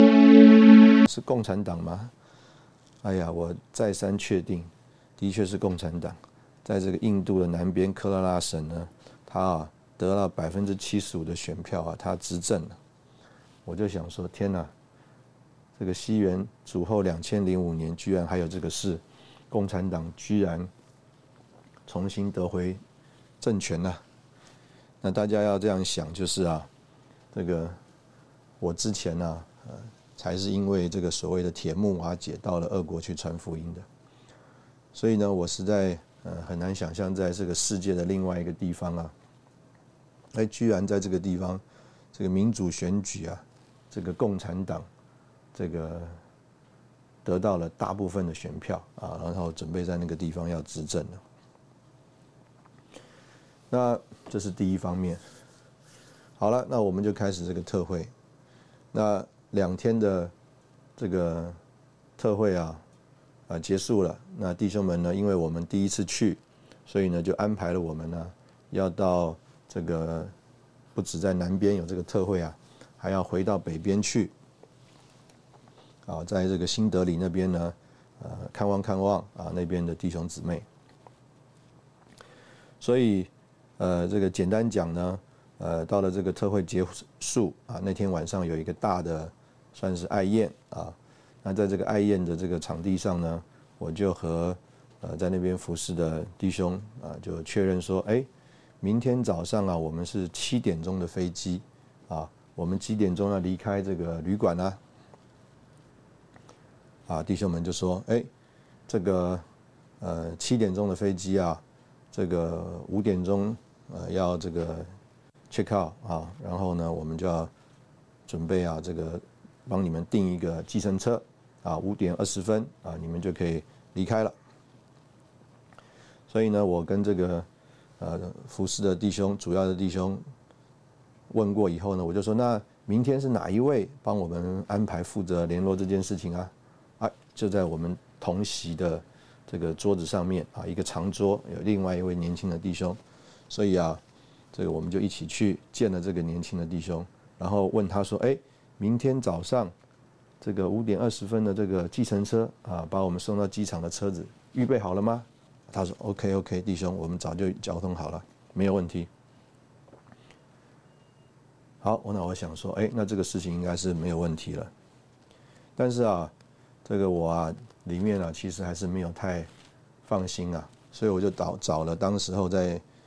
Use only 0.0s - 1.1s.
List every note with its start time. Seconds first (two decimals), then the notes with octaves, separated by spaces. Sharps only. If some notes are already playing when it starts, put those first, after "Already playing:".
Already playing: A3 C#4
0.35 A3 C#4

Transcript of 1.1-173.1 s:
是共产党吗？哎呀，我再三确定，的确是共产党，在这个印度的南边科拉拉省呢，他啊得了百分之七十五的选票啊，他执政了。我就想说，天哪！这个西元主后两千零五年，居然还有这个事，共产党居然重新得回政权了。那大家要这样想，就是啊，这个我之前呢，呃，才是因为这个所谓的铁木瓦解到了俄国去传福音的，所以呢，我实在呃很难想象，在这个世界的另外一个地方啊，哎，居然在这个地方，这个民主选举啊，这个共产党。这个得到了大部分的选票啊，然后准备在那个地方要执政了。那这是第一方面。好了，那我们就开始这个特会。那两天的这个特会啊啊结束了。那弟兄们呢，因为我们第一次去，所以呢就安排了我们呢要到这个不止在南边有这个特会啊，还要回到北边去。啊，在这个新德里那边呢，呃，看望看望啊那边的弟兄姊妹。所以，呃，这个简单讲呢，呃，到了这个特会结束啊，那天晚上有一个大的算是爱宴啊。那在这个爱宴的这个场地上呢，我就和呃在那边服侍的弟兄啊，就确认说，哎，明天早上啊，我们是七点钟的飞机啊，我们几点钟要离开这个旅馆呢？啊，弟兄们就说，哎，这个呃七点钟的飞机啊。这个五点钟，呃，要这个 check out 啊，然后呢，我们就要 准备啊，这个帮你们订一个计程车啊，五点二十分啊，你们就可以离开了。所以呢，我跟这个呃服侍的弟兄，主要的弟兄问过以后呢，我就说，那明天是哪一位帮我们安排负责联络这件事情啊？啊，就在我们同席的。这个桌子上面啊，一个长桌，有另外一位年轻的弟兄，所以啊，这个我们就一起去见了这个年轻的弟兄，然后问他说：“哎，明天早上这个五点二十分的这个计程车啊，把我们送到机场的车子预备好了吗？” 他说：“OK OK，弟兄，我们早就交通好了，没有问题。”好，我那我想说，哎，那这个事情应该是没有问题了，但是啊，这个我啊。里面啊，其实还是没有太放心啊，所以我就找找了当时候在